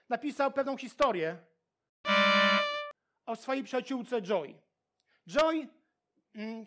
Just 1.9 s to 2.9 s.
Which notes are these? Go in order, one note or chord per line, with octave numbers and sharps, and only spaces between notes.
G3 G#3 D5